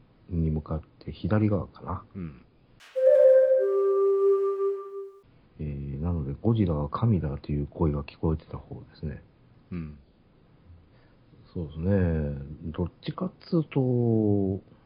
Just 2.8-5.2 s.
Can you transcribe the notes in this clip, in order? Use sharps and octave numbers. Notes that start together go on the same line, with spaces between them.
C5
D5
C5
C5
G4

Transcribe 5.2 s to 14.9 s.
えー、なので、ゴジラは神だという声が聞こえてた方ですね。うん。そうですね。どっちかっつうと、